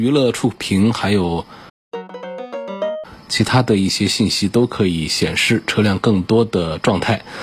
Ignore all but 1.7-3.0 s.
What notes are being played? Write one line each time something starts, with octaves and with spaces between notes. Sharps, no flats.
F#3 A#4
F#3 B4
F#3 C5
B3
A#3 C#5
G3
A#3 D#5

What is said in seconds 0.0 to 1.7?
娱乐触屏还有